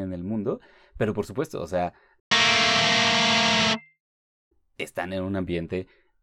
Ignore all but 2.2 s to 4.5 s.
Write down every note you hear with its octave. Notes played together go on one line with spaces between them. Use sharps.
A3 A#3